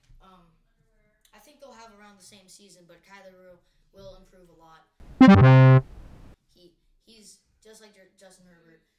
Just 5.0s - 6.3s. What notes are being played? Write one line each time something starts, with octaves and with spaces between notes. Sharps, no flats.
C4
G3
G2
C3